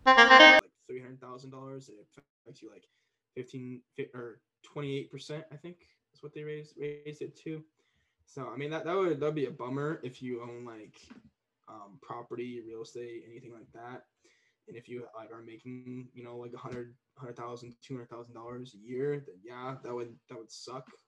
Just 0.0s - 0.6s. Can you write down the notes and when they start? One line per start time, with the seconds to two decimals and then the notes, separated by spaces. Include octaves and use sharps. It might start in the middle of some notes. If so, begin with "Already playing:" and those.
0.07 C4
0.18 A#3
0.30 C4
0.40 D#4